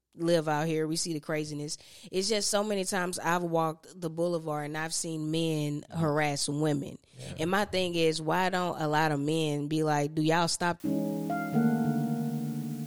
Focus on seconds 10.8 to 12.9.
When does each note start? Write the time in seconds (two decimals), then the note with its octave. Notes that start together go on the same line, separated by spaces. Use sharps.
10.84 E3 G#3 C#4 D#4
11.30 F5
11.52 D#3 A3 A#3 A4 F#5
11.84 D3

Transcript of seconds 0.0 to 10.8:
live out here. We see the craziness. It's just so many times I've walked the boulevard and I've seen men harass women. And my thing is, why don't a lot of men be like, do y'all stop